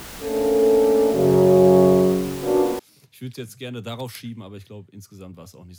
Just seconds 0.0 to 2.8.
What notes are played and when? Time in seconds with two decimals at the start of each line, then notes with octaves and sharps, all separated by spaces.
0.21 A3 A#3 C#4 D4 A4
1.13 F#2 C#3 F#3
2.41 A#3 B3 C#4 D4 F4 F#4